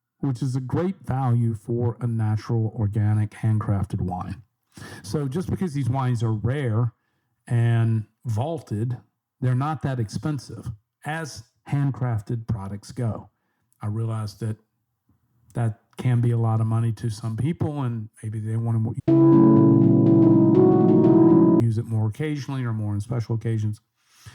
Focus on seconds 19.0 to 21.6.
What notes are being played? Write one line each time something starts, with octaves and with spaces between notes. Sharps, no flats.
C#3 E4
F#3 A3 C#4
A#2
F#3 B3
D#3 E4
D#4
G#3 C#4
D3 F#4
F4
F3 A3
D#4
C3 E4
F3 G#3 C#4